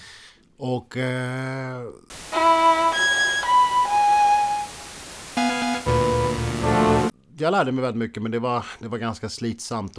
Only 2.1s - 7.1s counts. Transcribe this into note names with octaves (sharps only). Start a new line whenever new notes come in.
E4
G#6
B5
G#5
B3 F5 G#5
D2 A#2 B4
F3 A3 D4 F#4